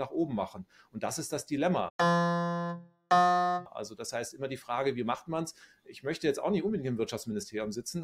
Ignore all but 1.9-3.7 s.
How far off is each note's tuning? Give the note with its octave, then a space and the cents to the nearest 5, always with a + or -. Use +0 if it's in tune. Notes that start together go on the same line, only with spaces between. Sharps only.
F3 -30
F3 +35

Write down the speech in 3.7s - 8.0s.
Also das heißt immer die Frage, wie macht man es? Ich möchte jetzt auch nicht unbedingt im Wirtschaftsministerium sitzen.